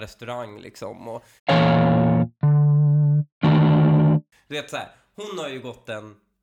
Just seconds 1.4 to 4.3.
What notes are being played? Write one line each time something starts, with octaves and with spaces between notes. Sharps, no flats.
E2 A#2 E3 A4 C#5 F5
D3
D3 D#3 A3 D4 F#4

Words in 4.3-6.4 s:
du vet så här, hon har ju gått en,